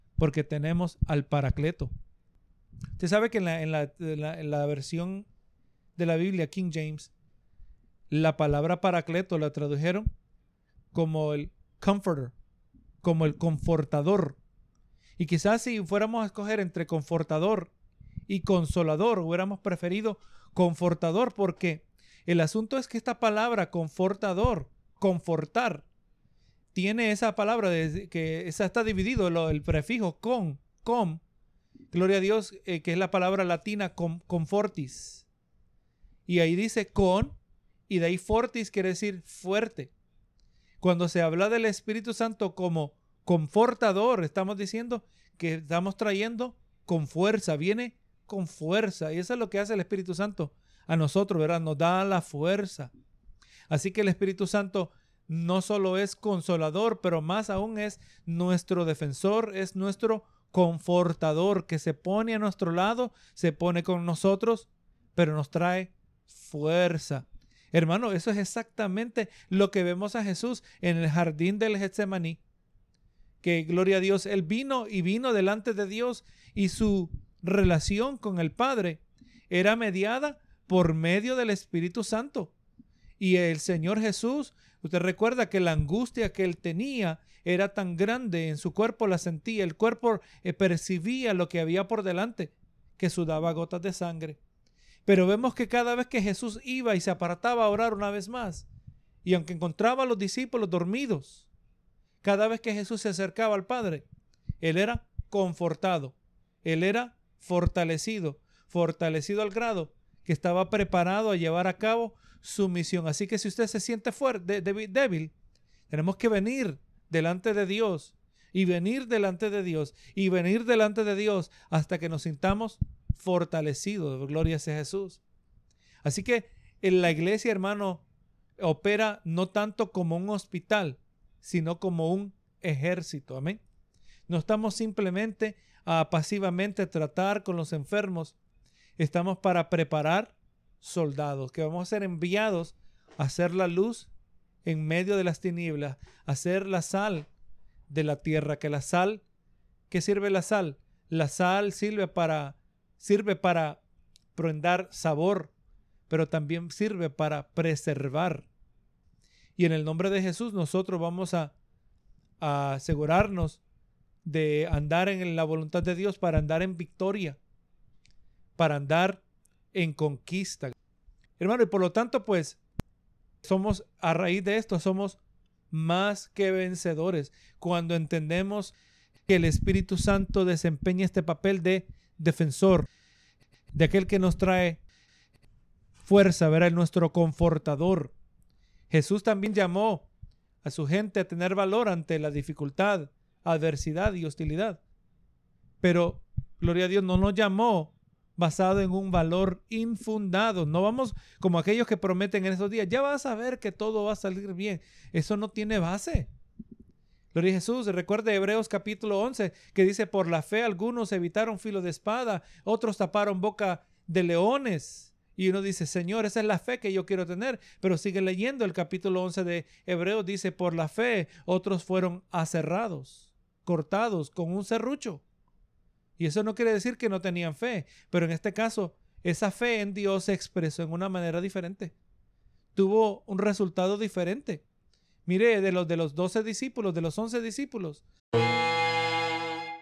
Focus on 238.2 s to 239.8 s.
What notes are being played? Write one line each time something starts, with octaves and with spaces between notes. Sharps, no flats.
A#2 E3 F5 G#5